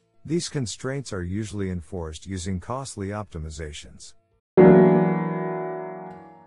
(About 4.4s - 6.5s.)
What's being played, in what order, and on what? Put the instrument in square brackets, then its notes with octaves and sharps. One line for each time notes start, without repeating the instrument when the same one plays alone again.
[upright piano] E3 F#3 A#3 D4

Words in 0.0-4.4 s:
These constraints are usually enforced using costly optimizations.